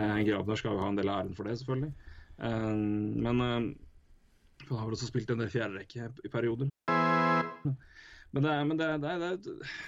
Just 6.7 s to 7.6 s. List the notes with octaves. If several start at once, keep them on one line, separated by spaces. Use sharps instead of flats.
E3 B3 G#4 C5 E5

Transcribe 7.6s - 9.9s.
Men, men, det, er, men det, det, er,